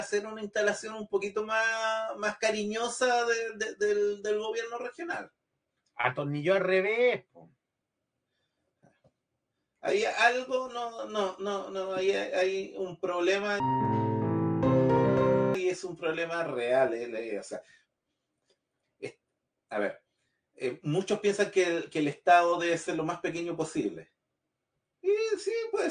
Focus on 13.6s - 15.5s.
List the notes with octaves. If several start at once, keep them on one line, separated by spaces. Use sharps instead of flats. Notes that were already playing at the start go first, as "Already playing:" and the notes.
Already playing: C3 A#5
A2
E3
C3 C5
A#4
G3
C5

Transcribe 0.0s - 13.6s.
hacer una instalación un poquito más, más cariñosa de, de, del, del, gobierno regional. Atornilló al revés. Po hay algo, no, no, no, no, hay, hay un problema